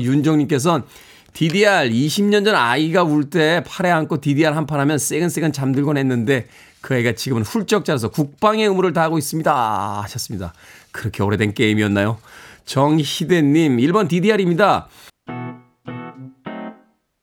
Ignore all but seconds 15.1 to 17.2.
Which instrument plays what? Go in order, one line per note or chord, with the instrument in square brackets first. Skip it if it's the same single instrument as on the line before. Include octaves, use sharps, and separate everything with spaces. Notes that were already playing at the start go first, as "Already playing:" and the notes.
[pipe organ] B2 [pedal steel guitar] E3 B3 F#4 A4
[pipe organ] B2 [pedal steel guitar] E3 B3 F#4 A4
[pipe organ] C3
[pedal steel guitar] F#3 A3 C4 D#4